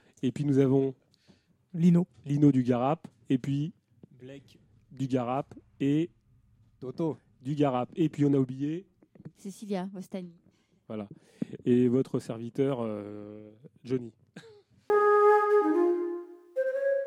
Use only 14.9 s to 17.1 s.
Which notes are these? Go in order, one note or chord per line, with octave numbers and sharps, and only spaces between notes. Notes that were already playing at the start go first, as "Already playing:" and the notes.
Already playing: G#4
G#4
D#4
F4
C5
C5
C#5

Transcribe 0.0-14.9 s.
Et puis nous avons Lino. Lino du Garap. Et puis Blake. du Garap. Et Toto. du Garap. Et puis on a oublié. Cécilia Ostani. Voilà. Et votre serviteur, euh, Johnny.